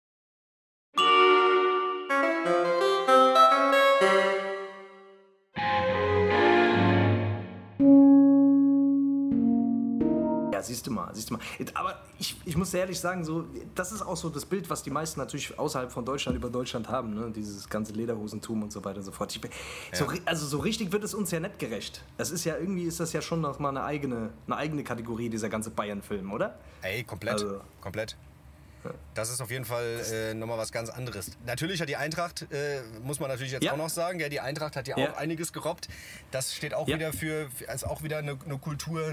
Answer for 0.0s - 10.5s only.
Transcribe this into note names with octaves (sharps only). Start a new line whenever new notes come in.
D4 F#4 A#4 D6 F7 F#7
C#4
E4
F3
C5
G4
C4
E5
C#4
C#5
G3
F#2 A2 C5 G#5
F#2 G#4 B4
A#3 D4 F4 A4 G#5
G#2 F#3 C#4
C#4
A#3
D#4 E4 A#4